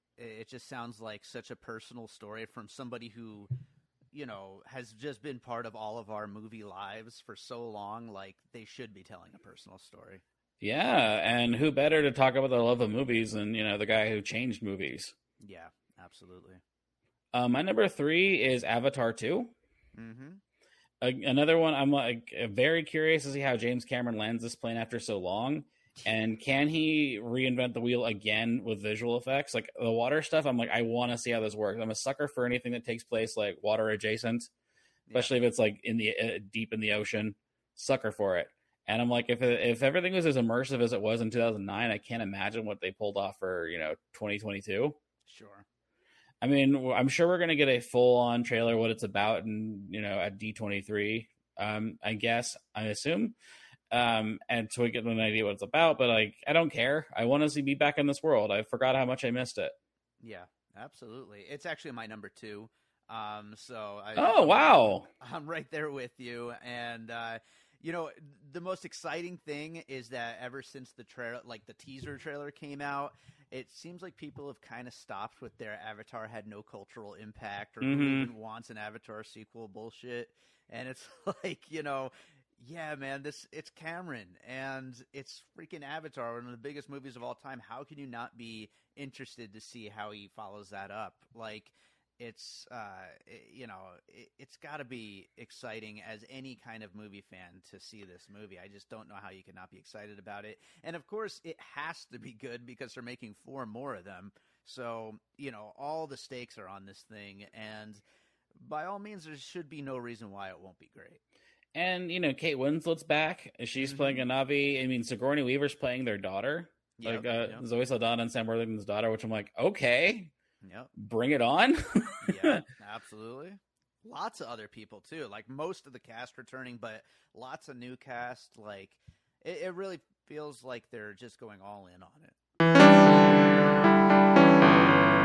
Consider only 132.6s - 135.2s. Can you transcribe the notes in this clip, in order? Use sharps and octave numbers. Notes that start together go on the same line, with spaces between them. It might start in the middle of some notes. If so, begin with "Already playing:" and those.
Already playing: E3
C#4
G3 D4
D3
D3
D3
G3 E4
G3 D4
E3 C#4
G1
G1